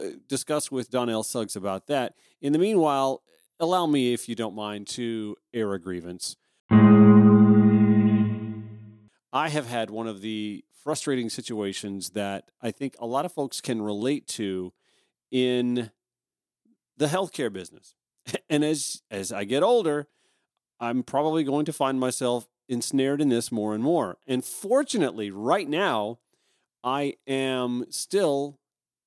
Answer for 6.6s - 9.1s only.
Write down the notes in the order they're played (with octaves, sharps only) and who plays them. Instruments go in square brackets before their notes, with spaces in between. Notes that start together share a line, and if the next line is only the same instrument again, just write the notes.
[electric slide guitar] A2 G#3